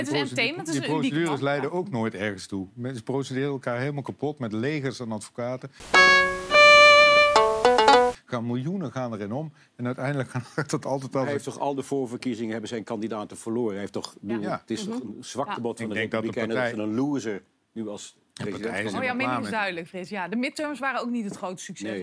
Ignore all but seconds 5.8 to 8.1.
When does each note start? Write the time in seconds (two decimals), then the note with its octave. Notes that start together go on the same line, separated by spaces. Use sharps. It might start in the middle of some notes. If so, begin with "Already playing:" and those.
5.94 F#3 C#5
6.52 D5
7.36 A3
7.65 B3
7.78 A3
7.88 C#4
7.93 B3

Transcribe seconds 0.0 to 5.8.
Het die is entertainment, het is Die procedures man. leiden ook nooit ergens toe. Mensen procederen elkaar helemaal kapot met legers en advocaten.